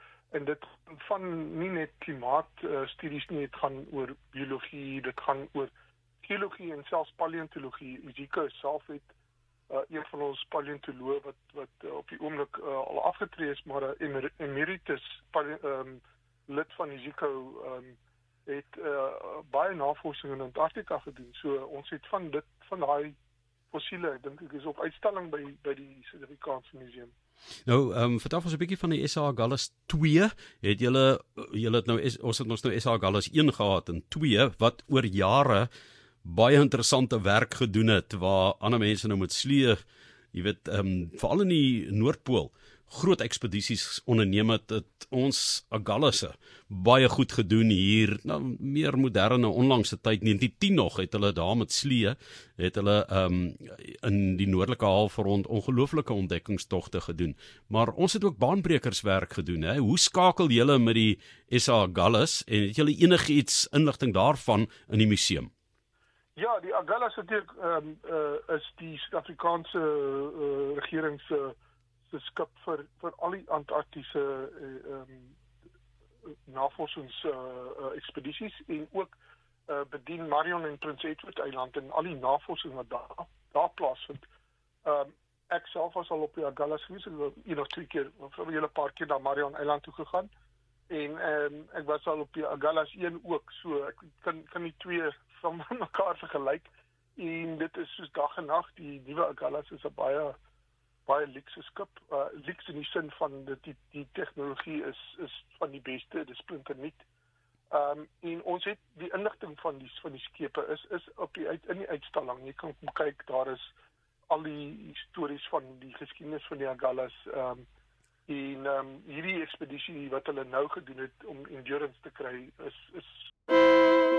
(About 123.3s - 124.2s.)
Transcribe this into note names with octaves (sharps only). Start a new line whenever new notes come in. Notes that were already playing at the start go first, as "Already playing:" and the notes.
E4 C5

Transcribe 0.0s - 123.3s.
en dit van nie net klimaat uh, studies nie dit gaan oor biologie dit gaan oor geologie en selfs paleontologie. Izika self het uh, een van ons paleontoloë wat wat uh, op die oomblik uh, al afgetree is maar 'n emer emeritus um, lid van Izika um, het uh, baie navorsing in Antarktika gedoen. So ons het van dit van daai fossiele dink ek is op uitstalling by by die Suid-Afrikaanse museum. Nou, ehm um, vertel ons 'n bietjie van die SA Gallus 2. Het julle julle het nou ons het ons nou SA Gallus 1 gehad en 2 wat oor jare baie interessante werk gedoen het waar ander mense nou met slee, jy weet, ehm um, veral in die Noordpool groot ekspedisies onderneem het, het ons Agallisse baie goed gedoen hier. Nou meer moderne onlangse tyd 1910 nog het hulle daar met slee het hulle um in die noordelike halfrond ongelooflike ontdekkingstogte gedoen. Maar ons het ook baanbrekerswerk gedoen, hè. Hoe skakel julle met die SA Agullas en het julle enigiets inligting daarvan in die museum? Ja, die Agullas natuurlik ehm um, uh, is die Suid-Afrikaanse uh, regering se se skip vir vir al die Antarktiese ehm uh, um, navorsings uh, uh, ekspedisies en ook uh, bedien Marion en Prince Edward Eiland en al die navorsing wat daar daar plaasvind. Ehm um, ek self was al op die Agulhas gewees, ek het eendag twee keer of vir hele paar keer na Marion Eiland toe gegaan. En ehm um, ek was al op die Agulhas 1 ook, so ek kan kan die twee van mekaar vergelyk. En dit is soos dag en nag, die nuwe Agulhas is 'n baie baie luxe skip. Uh luxe in die sin van dat die die tegnologie is is van die beste, dis splinternuut. Ehm um, en ons het die inligting van die van die skepe is is op die uit in die uitstalling. Jy kan kyk, daar is al die stories van die geskiedenis van die Agallas ehm um, en ehm um, hierdie ekspedisie wat hulle nou gedoen het om endurance te kry is is